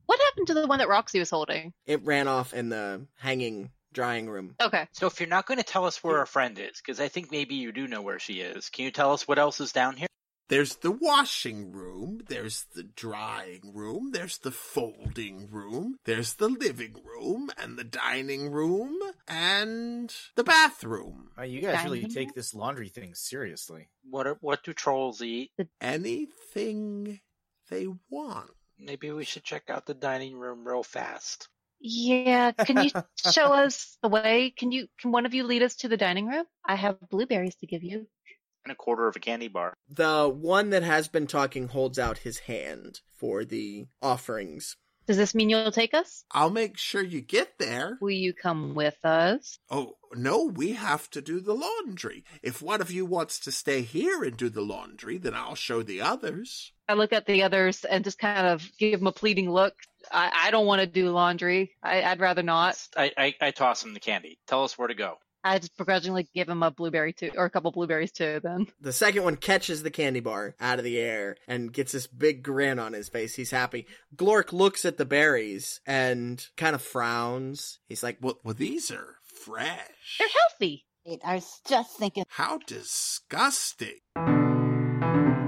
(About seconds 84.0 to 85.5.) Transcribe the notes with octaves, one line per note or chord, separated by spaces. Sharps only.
E3
B2 D3
E3
D3
C3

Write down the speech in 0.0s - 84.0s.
What happened to the one that Roxy was holding? It ran off in the hanging drying room. Okay. So if you're not going to tell us where our friend is, because I think maybe you do know where she is, can you tell us what else is down here? There's the washing room, there's the drying room, there's the folding room, there's the living room, and the dining room, and the bathroom. Oh, you guys really Dining take this laundry thing seriously. What are, what do trolls eat? Anything they want. Maybe we should check out the dining room real fast. Yeah. Can you show us the way? Can you? Can one of you lead us to the dining room? I have blueberries to give you. And a quarter of a candy bar. The one that has been talking holds out his hand for the offerings. Does this mean you'll take us? I'll make sure you get there. Will you come with us? Oh, no, we have to do the laundry. If one of you wants to stay here and do the laundry, then I'll show the others. I look at the others and just kind of give them a pleading look. I, I don't want to do laundry. I, I'd rather not. I, I, I toss him the candy. Tell us where to go. I just begrudgingly give him a blueberry too, or a couple blueberries too. Then The second one catches the candy bar out of the air and gets this big grin on his face. He's happy. Glork looks at the berries and kind of frowns. He's like, Well, well these are fresh. they're healthy. I was just thinking. How disgusting.